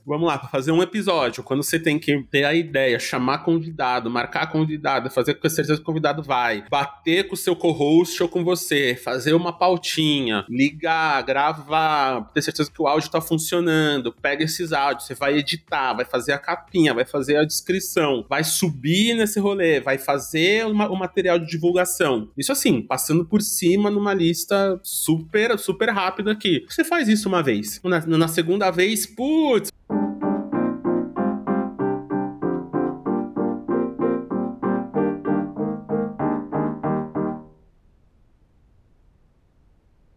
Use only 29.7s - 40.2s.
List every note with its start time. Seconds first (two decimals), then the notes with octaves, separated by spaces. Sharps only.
29.90 G#1 G#2 G3 D4
30.21 G#1 G#2 G3 D4
30.52 A#2 F3 C4 D#4
30.85 A#2 F3 C4 D#4
31.16 G#2 G3 C4 F4
31.47 G#2 G3 C4 F4
31.79 C3 G3 D4 G4
32.10 C3 G3 D4 G4
32.42 F2 D3 F3 C4 G4
32.73 F2 D3 F3 C4 G4
33.05 A#2 G3 A#3 D4 F4
33.36 A#2 G3 A#3 D4 F4
33.68 A#2 F3 C4 G4 A#4
33.99 A#2 F3 C4 G4 A#4
34.30 A#2 G3 C4
34.63 A#2 G3 C4
34.94 G2 D#3 A#3 D4 G4
35.25 G2 D#3 A#3 D4 G4
35.56 G#2 D#3 A#3
35.89 G#2 D#3 A#3
36.19 D#2 D#3 G#3 D4
36.51 D#2 D#3 G#3 D4
36.83 D#2 D#3 G3
37.15 D#2 D#3 G3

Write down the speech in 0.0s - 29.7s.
vamos lá, fazer um episódio, quando você tem que ter a ideia, chamar convidado, marcar convidado, fazer com certeza que o convidado vai, bater com o seu co-host ou com você, fazer uma pautinha, ligar, gravar, ter certeza que o áudio tá funcionando, pega esses áudios, você vai editar, vai fazer a capinha, vai fazer a descrição, vai subir nesse rolê, vai fazer uma, o material de divulgação. Isso assim, passando por cima numa lista super, super rápida aqui. Você faz isso uma vez. Na, na segunda vez, putz,